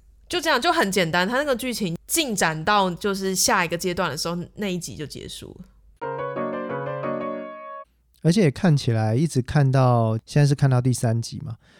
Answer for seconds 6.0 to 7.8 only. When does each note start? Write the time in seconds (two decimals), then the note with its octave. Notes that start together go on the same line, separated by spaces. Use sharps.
6.02 C#3 A#4 C5
6.18 B4 C#5
6.36 F#3 A#3 D4 C#5 D#5
6.53 C5 D5
6.69 C#3 B4 C#5
6.86 C5 D5
7.03 F#3 A#3 D4 C#5 D#5
7.20 C#5 D#5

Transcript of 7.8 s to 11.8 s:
而且看起来一直看到现在是看到第三集嘛，